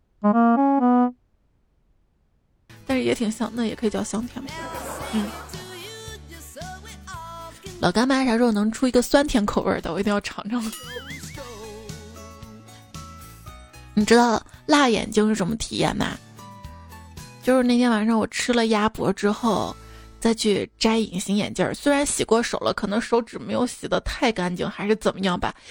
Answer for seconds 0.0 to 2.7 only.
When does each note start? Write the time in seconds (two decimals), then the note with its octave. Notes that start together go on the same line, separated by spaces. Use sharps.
0.24 G#3
0.33 A#3
0.57 C#4
0.80 B3